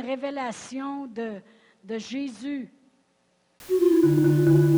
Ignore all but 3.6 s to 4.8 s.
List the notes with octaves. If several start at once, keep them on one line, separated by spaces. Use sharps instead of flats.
F#4
F4
E4
D3 D#4
D3 F4
D3 E4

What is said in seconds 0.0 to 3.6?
révélation de Jésus.